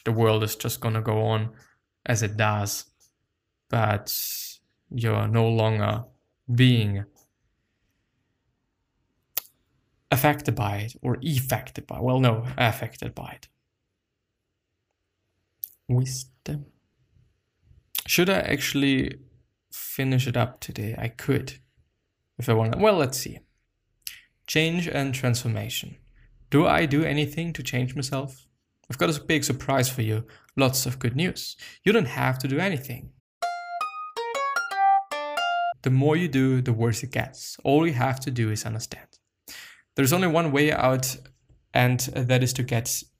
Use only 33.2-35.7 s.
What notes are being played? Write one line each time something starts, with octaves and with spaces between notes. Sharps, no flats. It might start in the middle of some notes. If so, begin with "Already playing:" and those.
F5
D#6
A#4
C#5
F6
G4
D4
F5